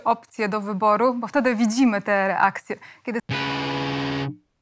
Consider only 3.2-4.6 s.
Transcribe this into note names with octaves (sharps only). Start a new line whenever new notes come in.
C#3 B4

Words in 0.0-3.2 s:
opcje do wyboru, bo wtedy widzimy te reakcje. Kiedy